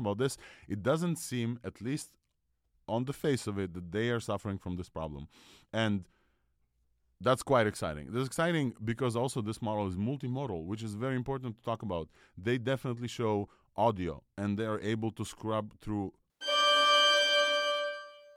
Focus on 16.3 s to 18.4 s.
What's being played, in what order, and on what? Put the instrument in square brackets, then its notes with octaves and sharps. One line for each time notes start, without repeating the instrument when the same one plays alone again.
[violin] D5 G6